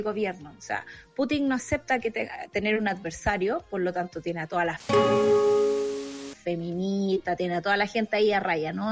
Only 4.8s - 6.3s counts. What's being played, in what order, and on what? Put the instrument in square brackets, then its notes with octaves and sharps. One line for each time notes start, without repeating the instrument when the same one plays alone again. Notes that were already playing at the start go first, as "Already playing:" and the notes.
[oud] C#4 G#4